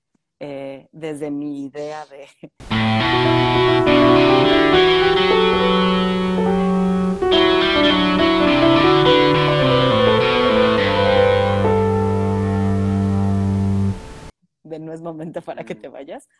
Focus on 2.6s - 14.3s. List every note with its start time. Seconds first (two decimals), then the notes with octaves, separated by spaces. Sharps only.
2.71 A2
3.00 B2 E4
3.13 F#4
3.25 E4
3.43 E4
3.55 F#4
3.68 E4
3.87 B2 D4
4.01 E4
4.08 F#4
4.16 C3
4.29 G4
4.44 D3
4.51 E4
4.72 E3 F#4
5.01 G4
5.17 F#3
5.31 A4
5.53 A4
5.60 B4
6.38 A4
6.46 G4
7.22 F#4
7.32 F#3 E4
7.61 G3
7.76 D4
7.83 G3
7.90 F#3 D4
8.19 F#3 E4
8.40 D4
8.47 C3
8.62 E4
8.76 D3 E4
8.84 F#4
9.05 D3 B4
9.34 D3
9.48 D5
9.59 C3 C5
9.69 B4
9.80 C5
9.91 A2 C5
9.99 B4
10.07 A4
10.15 B4
10.20 B2
10.35 B4
10.45 A2 C5
10.56 B4
10.65 C5
10.75 G2 B4
10.85 C5
10.96 B4
11.06 C5
11.16 B4
11.65 A4